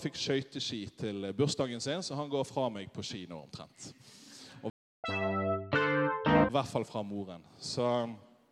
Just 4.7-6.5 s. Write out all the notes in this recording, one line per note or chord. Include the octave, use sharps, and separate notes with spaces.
G2 E5
D3 A4 A#4 C5 F#6
C#2 G2 D#3 A#3 C4 C#4 D#4 C5